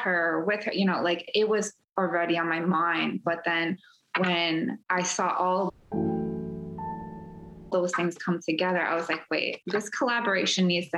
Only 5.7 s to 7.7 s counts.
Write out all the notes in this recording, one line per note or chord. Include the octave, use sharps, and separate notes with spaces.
F#2 E3 A3 G5
A5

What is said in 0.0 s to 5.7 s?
her, with her, you know, like it was already on my mind. But then when I saw all